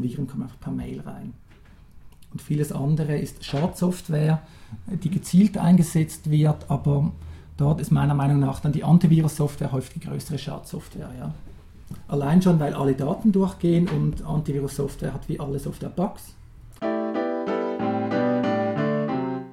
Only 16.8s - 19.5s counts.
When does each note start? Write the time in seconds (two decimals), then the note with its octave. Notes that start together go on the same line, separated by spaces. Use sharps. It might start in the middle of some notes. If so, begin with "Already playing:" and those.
16.82 A3 E4 G4 D5
17.14 B3 E4 G4 D5
17.47 G3 B3 E4 A4
17.79 A2 G3 C4
18.11 B2 G3 B3 D4 G4
18.43 A2 G3 D4
18.76 D3 A3 D4
19.08 C3 F#3 C4 G4